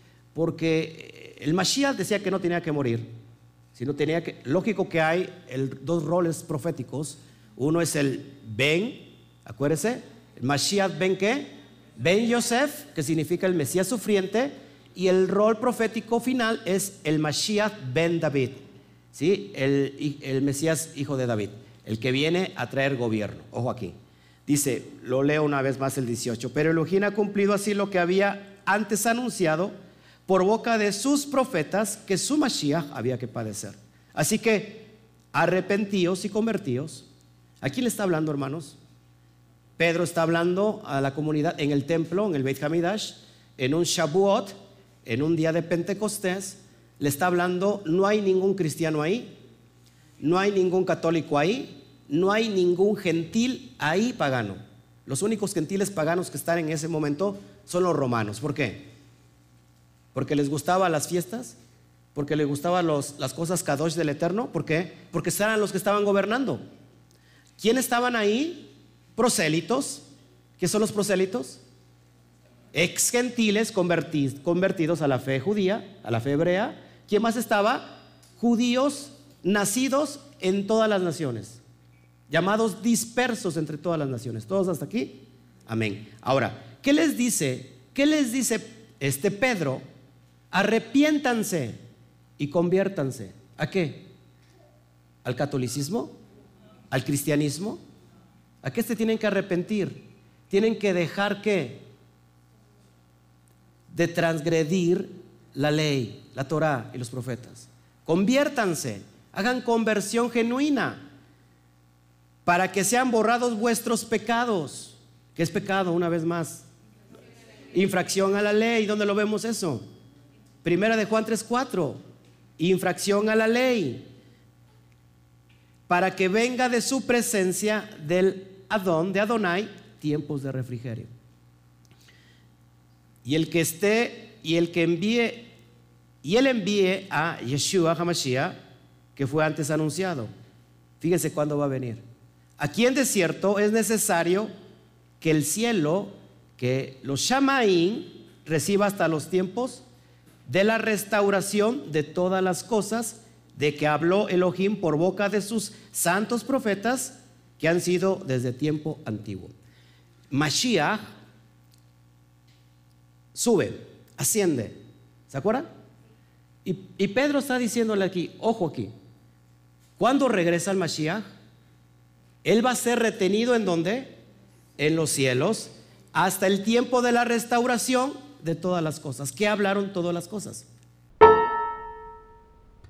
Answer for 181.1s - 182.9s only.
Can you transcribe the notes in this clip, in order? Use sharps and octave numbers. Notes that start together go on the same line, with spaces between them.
A4 A#5